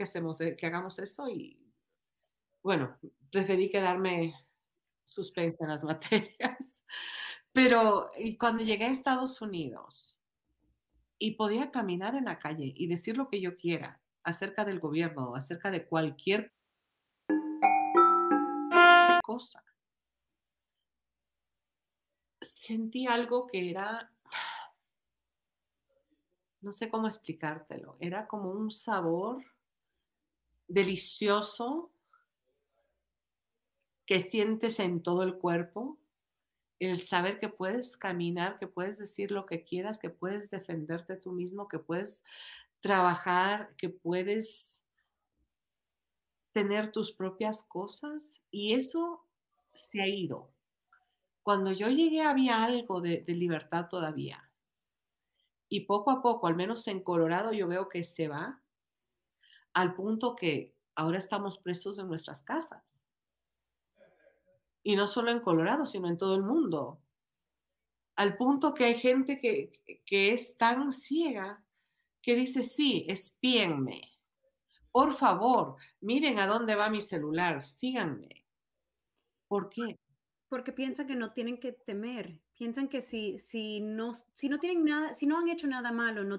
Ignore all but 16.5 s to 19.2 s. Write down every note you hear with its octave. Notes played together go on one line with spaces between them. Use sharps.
D#4
F#5 G5 A5
F4 E6
D4
F4